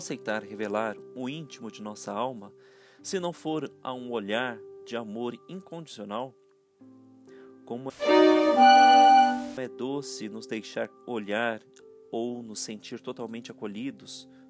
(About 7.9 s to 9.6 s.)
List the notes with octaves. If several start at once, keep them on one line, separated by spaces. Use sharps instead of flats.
D#4 F#4 D5
B3 D4 G5 F#6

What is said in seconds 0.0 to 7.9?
aceitar revelar o íntimo de nossa alma se não for a um olhar de amor incondicional? Como